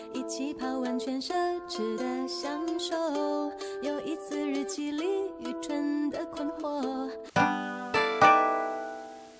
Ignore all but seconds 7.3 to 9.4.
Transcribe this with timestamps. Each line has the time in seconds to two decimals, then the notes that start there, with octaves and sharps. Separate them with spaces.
7.36 G3 B3 D4
7.94 E4 A4 D5 F5
8.21 D#4 G4 B4 D5 E5 G5 D6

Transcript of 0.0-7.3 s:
一起泡温泉奢侈的享受，有一次日记里愚蠢的困惑，